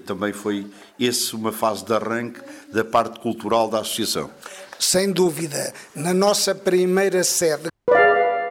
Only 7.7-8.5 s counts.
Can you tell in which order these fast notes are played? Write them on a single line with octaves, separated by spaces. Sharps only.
B4 D5 F5 G#4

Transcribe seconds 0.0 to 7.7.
também foi esse uma fase de arranque da parte cultural da associação. Sem dúvida, na nossa primeira sede,